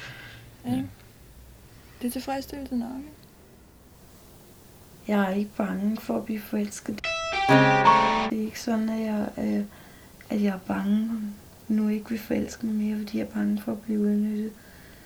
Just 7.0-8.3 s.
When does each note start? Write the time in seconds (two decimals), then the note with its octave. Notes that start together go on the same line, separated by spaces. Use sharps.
7.05 E5
7.33 G4 G5
7.49 C#3 G#3 C4
7.85 G3 A3 A#5 C#6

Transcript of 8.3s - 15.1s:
Det er ikke sådan, at jeg, øh, at jeg er bange nu ikke vil forelske mig mere, fordi jeg er bange for at blive udnyttet.